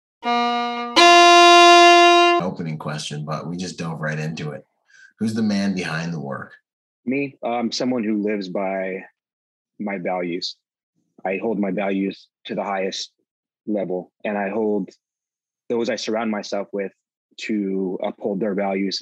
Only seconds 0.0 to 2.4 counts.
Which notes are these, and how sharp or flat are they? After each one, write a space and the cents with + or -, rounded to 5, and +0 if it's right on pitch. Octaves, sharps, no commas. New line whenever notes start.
A#3 +45
F4 -10